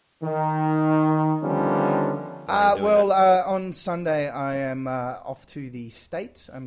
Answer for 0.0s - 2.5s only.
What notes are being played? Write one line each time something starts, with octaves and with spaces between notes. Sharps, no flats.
D#3
D3 D#3 F3 G3 B3 C#4